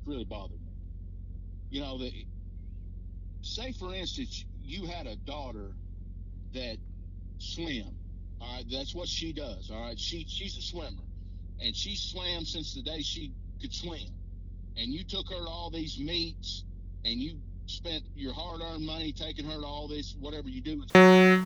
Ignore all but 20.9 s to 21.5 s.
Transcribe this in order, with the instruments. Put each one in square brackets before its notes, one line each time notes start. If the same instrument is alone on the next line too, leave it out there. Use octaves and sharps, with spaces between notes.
[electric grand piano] F#3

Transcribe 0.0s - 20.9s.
really bothered me. You know, the say for instance, you had a daughter that swim. All right, that's what she does. All right, she she's a swimmer, and she swam since the day she could swim. And you took her to all these meets, and you spent your hard-earned money taking her to all this whatever you do with